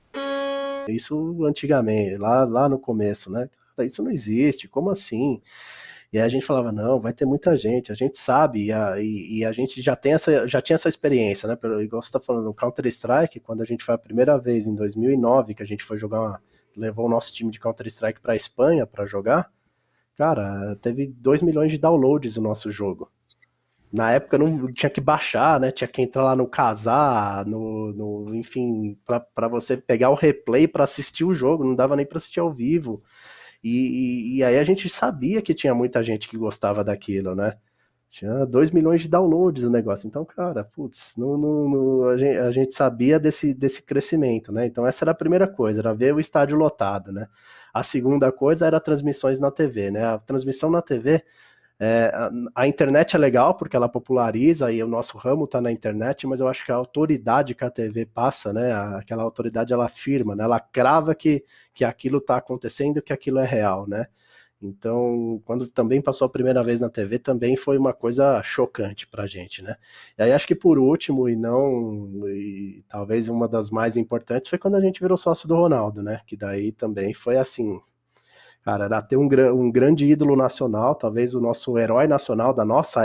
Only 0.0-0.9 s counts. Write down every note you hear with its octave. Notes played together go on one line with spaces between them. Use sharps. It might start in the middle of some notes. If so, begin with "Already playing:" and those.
C#4